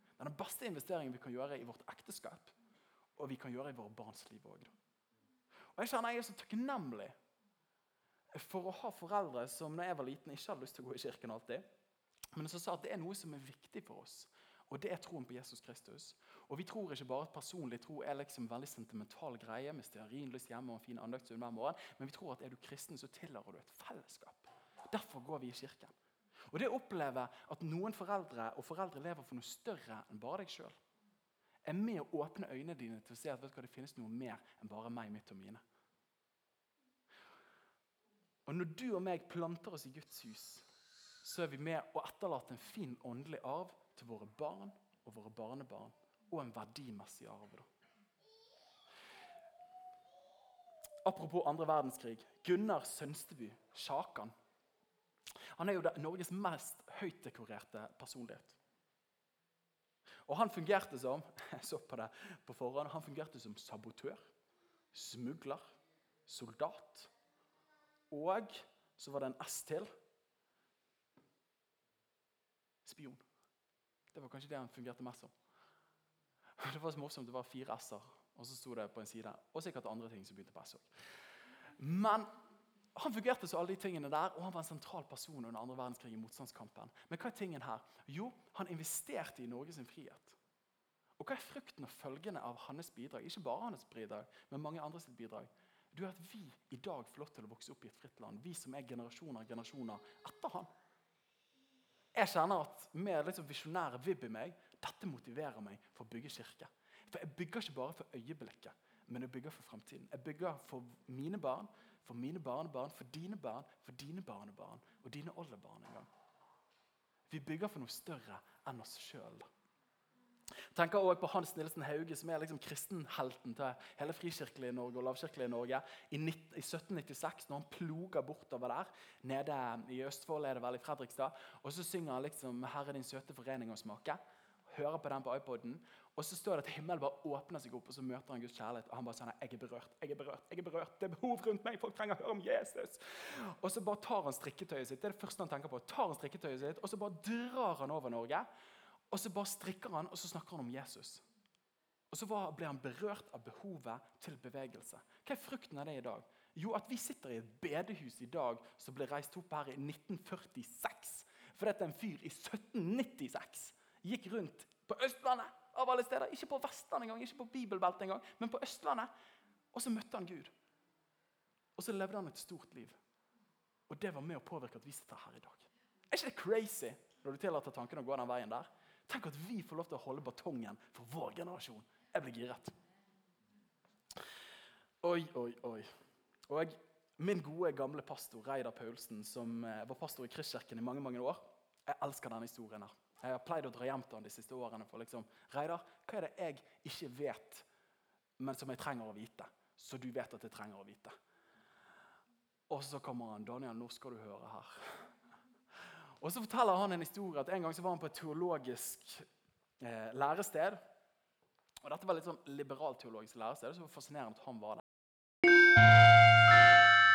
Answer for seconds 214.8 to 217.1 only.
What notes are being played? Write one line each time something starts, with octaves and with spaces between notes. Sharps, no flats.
F4 G6 C#7
A2 F5
E6 A6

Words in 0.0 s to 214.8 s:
Den beste investeringen vi kan gjøre i vårt ekteskap, og vi kan gjøre i våre barns liv òg. Og Jeg kjenner jeg er så takknemlig for å ha foreldre som når jeg var liten ikke hadde lyst til å gå i kirken alltid, men som sa at det er noe som er viktig for oss. Og det er troen på Jesus Kristus. Og vi tror ikke bare at personlig tro er liksom en veldig sentimental greie med stearinlys hjemme og en fin andaktsstund hver morgen, men vi tror at er du kristen, så tilhører du et fellesskap. Derfor går vi i kirken. Og det å oppleve at noen foreldre og foreldre lever for noe større enn bare deg sjøl, er med å åpne øynene dine til å se at hva, det finnes noe mer enn bare meg, mitt og mine. Og Når du og meg planter oss i Guds hus, så er vi med å etterlate en fin åndelig arv til våre barn og våre barnebarn, og en verdimessig arv. da. Apropos andre verdenskrig. Gunnar Sønsteby, Sjakan. Han er jo Norges mest høytdekorerte personlighet. Og han fungerte som jeg så på det på forhånd, han fungerte som sabotør, smugler, soldat. Og så var det en S til spion. Det var kanskje det han fungerte mest som. Det var så morsomt, det var fire s-er, og så sto det på en side. Og sikkert andre ting som begynte på s òg. Men han fungerte så alle de tingene der, og han var en sentral person under andre verdenskrig i motstandskampen. Men hva er tingen her? Jo, han investerte i Norges frihet. Og hva er frukten og følgene av hans bidrag? Ikke bare hans bidrag, men mange andres bidrag. Du er at Vi i dag får lov til å vokse opp i et fritt land, vi som er generasjoner og generasjoner etter han. Jeg kjenner at med liksom visjonære vibb i meg, dette motiverer meg for å bygge kirke. For Jeg bygger ikke bare for øyeblikket, men jeg bygger for fremtiden. Jeg bygger for mine barn, for mine barnebarn, for dine barn, for dine barnebarn og dine oldebarn en gang. Vi bygger for noe større enn oss sjøl. Tenker også på Hans Nilsen Hauge, som er liksom kristenhelten til hele frikirkelige Norge og lavkirkelige Norge. I, 1796, når han ploger bortover der, nede i Østfold, er det vel i Fredrikstad, og så synger han liksom 'Herre din søte forening og smake' hører på den på iPoden, og så står det at himmelen bare åpner seg opp, og så møter han Guds kjærlighet. Og han bare sånn, jeg er berørt, jeg er berørt, jeg er berørt. Det er behov rundt meg. Folk trenger å høre om Jesus. Og så bare tar han strikketøyet sitt. Det er det første han tenker på. Tar han strikketøyet sitt, Og så bare drar han over Norge. Og så bare strikker han, og så snakker han om Jesus. Og så blir han berørt av behovet til bevegelse. Hva er frukten av det i dag? Jo, at vi sitter i et bedehus i dag som ble reist opp her i 1946. For dette er en fyr i 1796 gikk rundt på Østlandet av alle steder. Ikke på Vestlandet engang, ikke på bibelbeltet engang, men på Østlandet. Og så møtte han Gud. Og så levde han et stort liv. Og det var med å påvirke at vi sitter her i dag. Er ikke det crazy når du tillater tanken å gå den veien der? Tenk at vi får lov til å holde batongen for vår generasjon. Jeg blir giret. Oi, oi, oi. Og min gode, gamle pastor Reidar Paulsen, som eh, var pastor i Kristkirken i mange mange år, jeg elsker denne historien. her. Jeg har pleid å dra hjem til han de siste årene for liksom, Reidar, hva er det jeg ikke vet, men som jeg trenger å vite? Så du vet at jeg trenger å vite. Og så kommer han. 'Daniel, nå skal du høre her.' Og så forteller han en historie at en gang så var han på et teologisk eh, lærested. Og Dette var litt sånn liberalt teologisk lærested, så det var fascinerende at han var